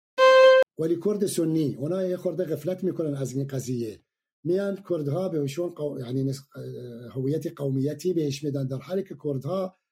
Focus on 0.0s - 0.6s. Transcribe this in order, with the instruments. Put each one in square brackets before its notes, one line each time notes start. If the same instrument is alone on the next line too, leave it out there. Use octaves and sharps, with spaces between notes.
[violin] C5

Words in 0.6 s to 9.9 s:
ولی کرد سنی. اونا یه خورده غفلت می‌کنن از این قضیه. میان کردها بهشون قو... یعنی هویت قومیتی بهش میدن. در حالی که کردها